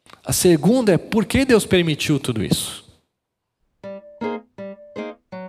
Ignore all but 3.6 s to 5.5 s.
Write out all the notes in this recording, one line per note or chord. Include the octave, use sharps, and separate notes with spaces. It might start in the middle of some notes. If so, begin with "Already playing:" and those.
G3
A#3 D#4 G#4 C5
G3
A#3 D#4 G#4 C5
F#3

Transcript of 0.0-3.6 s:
A segunda é por que Deus permitiu tudo isso?